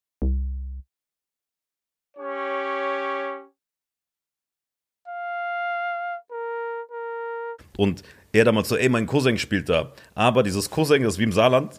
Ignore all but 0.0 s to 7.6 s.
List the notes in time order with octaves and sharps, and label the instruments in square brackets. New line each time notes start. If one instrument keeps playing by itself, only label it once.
[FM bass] C2
[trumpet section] C#4 G4 C#5
[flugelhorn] F5
A#4
A#4